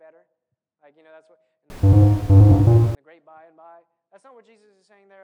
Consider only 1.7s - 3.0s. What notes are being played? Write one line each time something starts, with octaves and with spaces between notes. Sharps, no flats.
G2
G#2
G2
G#2
G2
A#2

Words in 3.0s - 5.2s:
the great by and by. That's not what Jesus is saying there